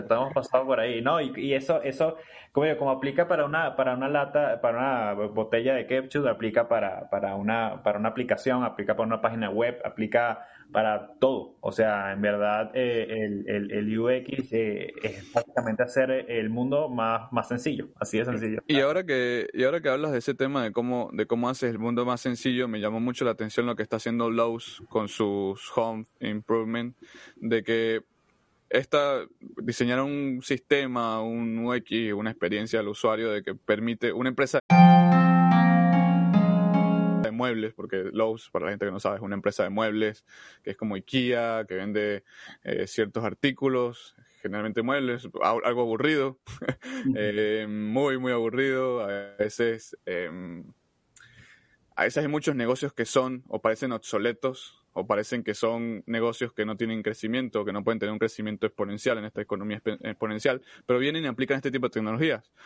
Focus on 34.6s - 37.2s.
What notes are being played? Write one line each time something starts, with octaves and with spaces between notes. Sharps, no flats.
F3 G5
C4
A#3
C#4
G#3
C#4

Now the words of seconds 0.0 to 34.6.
Estamos pasados por ahí, ¿no? Y, y eso, eso, como yo, como aplica para una, para una lata, para una botella de ketchup, aplica para, para una, para una aplicación, aplica para una página web, aplica para todo. O sea, en verdad, eh, el, el, el, UX eh, es básicamente hacer el mundo más, más sencillo, así de sencillo. Y ahora que, y ahora que hablas de ese tema de cómo, de cómo haces el mundo más sencillo, me llamó mucho la atención lo que está haciendo Lowe's con sus Home Improvement, de que esta, diseñaron un sistema, un UX, una experiencia al usuario de que permite una empresa